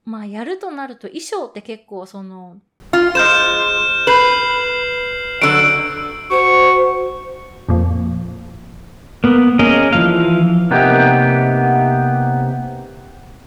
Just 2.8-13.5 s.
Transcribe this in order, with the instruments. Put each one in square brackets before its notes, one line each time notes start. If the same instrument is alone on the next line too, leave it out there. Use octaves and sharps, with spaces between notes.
[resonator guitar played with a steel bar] F4
[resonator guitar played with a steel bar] G#3 C5 [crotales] F6 G6 E7
[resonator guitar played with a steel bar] B4 [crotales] G6 C7 F#7
[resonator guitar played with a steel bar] D3 F#3 [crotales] E6 D7
[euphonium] F#4 [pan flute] C5 [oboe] C#6
[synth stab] F2 A#2
[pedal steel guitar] A#3 B3
A#3 C#4 G#4 A#4 D#5
E3 F3 F5
[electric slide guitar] C3 A#3 B3 D#4 G4